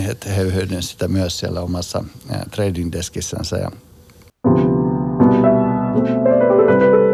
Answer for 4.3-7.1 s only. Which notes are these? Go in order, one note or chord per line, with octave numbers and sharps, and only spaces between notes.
D2 C3 F3 B3
C2 B2 G3 B3
E5
B2 A3 C4
C5
D5
B4
G4
A4
C2 C3 G3 C4 B4
B4
A4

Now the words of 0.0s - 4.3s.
he hyödynsivät sitä myös siellä omassa trading deskissänsä ja